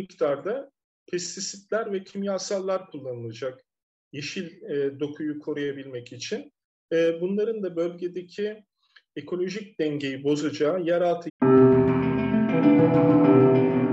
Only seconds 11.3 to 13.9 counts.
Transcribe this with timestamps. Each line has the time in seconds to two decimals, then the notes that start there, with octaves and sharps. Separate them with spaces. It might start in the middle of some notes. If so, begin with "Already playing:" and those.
11.42 C3 C4
11.57 B2
11.72 E2
11.87 E2
12.02 A3
12.18 A3
12.33 A3
12.49 E3 C4
12.63 D3 D4
12.78 B2 E3
12.93 B2 D3
13.09 B2 D3
13.24 C3 D4
13.40 B2
13.54 D4
13.70 B2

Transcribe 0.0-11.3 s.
miktarda pestisitler ve kimyasallar kullanılacak yeşil e, dokuyu koruyabilmek için. E, bunların da bölgedeki ekolojik dengeyi bozacağı, yeraltı,